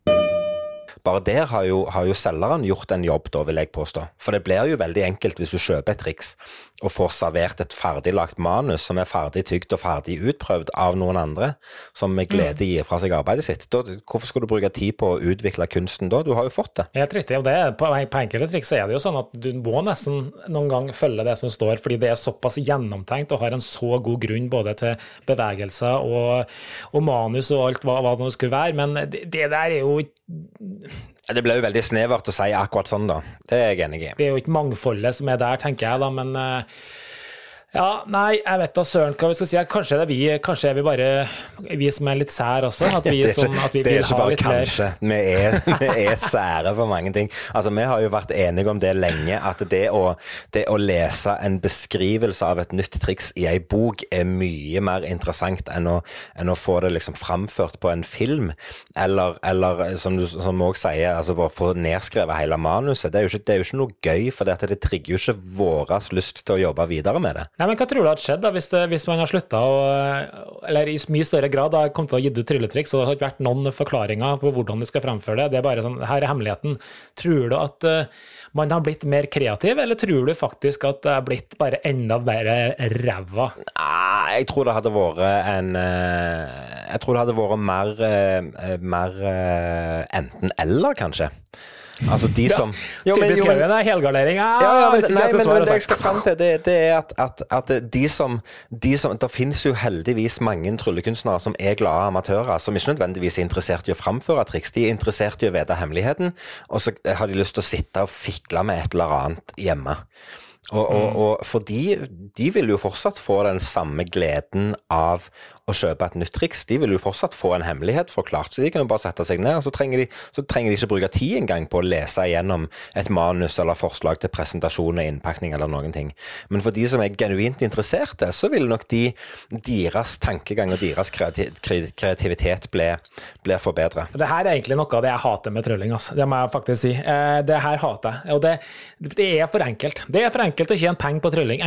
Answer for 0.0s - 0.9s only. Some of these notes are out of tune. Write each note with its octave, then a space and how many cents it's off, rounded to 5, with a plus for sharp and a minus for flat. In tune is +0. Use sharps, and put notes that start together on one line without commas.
D5 +45